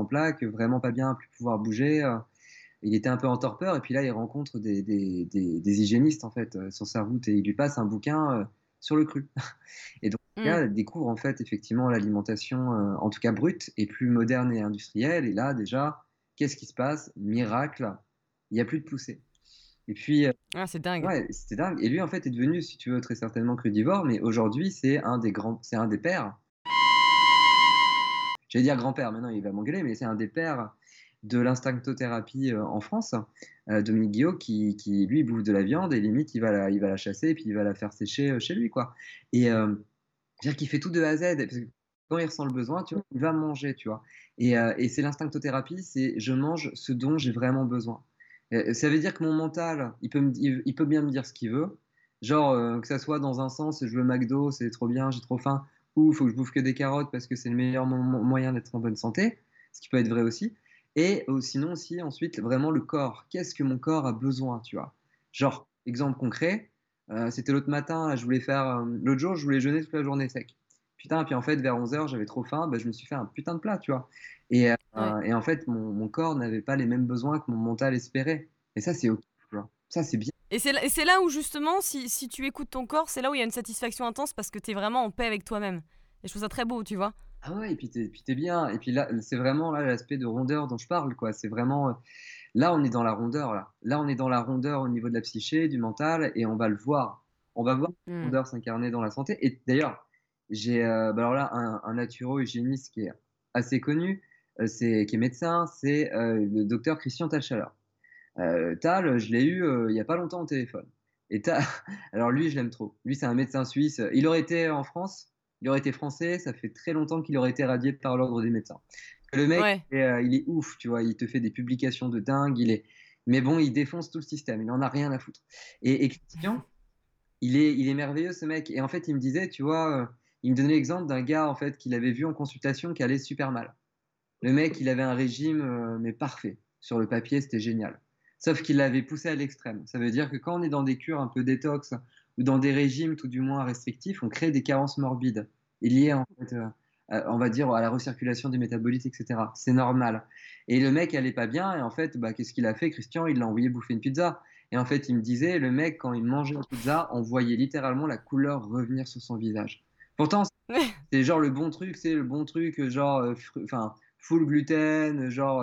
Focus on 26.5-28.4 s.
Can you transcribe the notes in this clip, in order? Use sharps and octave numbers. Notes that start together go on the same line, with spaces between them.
B5 C6